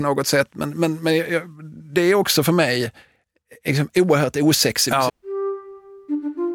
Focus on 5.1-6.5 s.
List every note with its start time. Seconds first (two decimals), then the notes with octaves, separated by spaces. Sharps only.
5.24 G4
6.09 D4
6.22 D4
6.37 F4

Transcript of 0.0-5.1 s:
något sätt, men, men, men det är också för mig liksom oerhört osexig musik.